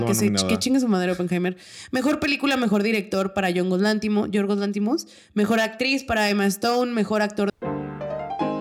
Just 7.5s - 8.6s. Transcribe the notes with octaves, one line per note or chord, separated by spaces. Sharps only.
D2 D3 G3 A#3 C5
D5
D#5
F5
G5
D#3 G#3 C4 G#5